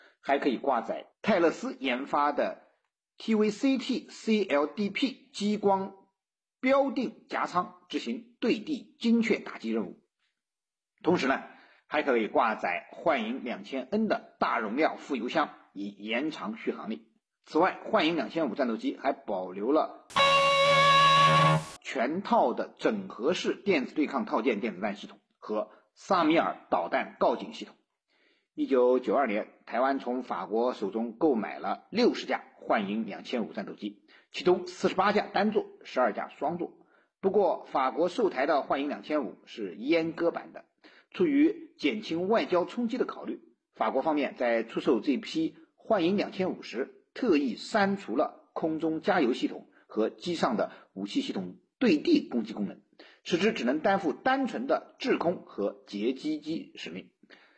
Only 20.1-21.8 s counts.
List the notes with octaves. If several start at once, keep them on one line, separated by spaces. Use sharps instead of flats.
D#2 C#5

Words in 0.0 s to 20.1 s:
还可以挂载泰勒斯研发的 TVCT CLDP 激光 标定夹舱，执行对地精确打击任务。同时呢，还可以挂载幻影两千 N 的大容量副油箱，以延长续航力。此外，幻影两千五战斗机还保留了。